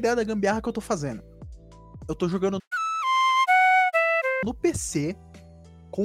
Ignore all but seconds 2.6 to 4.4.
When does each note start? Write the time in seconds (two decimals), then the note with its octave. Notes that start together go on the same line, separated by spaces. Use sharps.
2.72 F#6
2.77 E6
3.03 C6
3.48 F#5
3.94 E5
4.23 C5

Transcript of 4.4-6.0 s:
no PC com